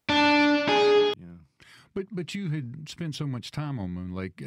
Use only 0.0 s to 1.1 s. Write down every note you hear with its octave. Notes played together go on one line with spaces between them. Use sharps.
D4
G#4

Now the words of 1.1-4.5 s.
You know. But but you had spent so much time on Moon Lake.